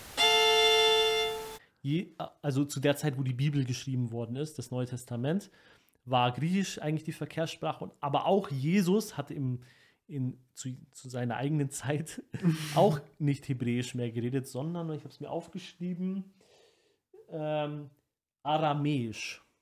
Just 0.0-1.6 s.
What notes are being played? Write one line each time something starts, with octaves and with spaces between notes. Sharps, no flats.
A4 F5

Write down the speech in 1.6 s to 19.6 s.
je, also zu der Zeit, wo die Bibel geschrieben worden ist, das Neue Testament, war Griechisch eigentlich die Verkehrssprache. Und, aber auch Jesus hatte im, in, zu, zu seiner eigenen Zeit auch nicht Hebräisch mehr geredet, sondern, ich habe es mir aufgeschrieben, ähm, Aramäisch.